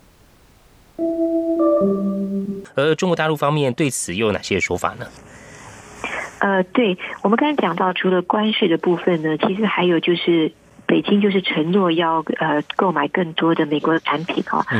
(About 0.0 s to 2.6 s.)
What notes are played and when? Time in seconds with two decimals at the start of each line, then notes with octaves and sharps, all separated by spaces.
0.99 E4
1.60 D5
1.81 G3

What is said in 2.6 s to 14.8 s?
而中国大陆方面对此又有哪些说法呢？呃，对我们刚才讲到，除了关税的部分呢，其实还有就是。北京就是承诺要呃购买更多的美国的产品哈，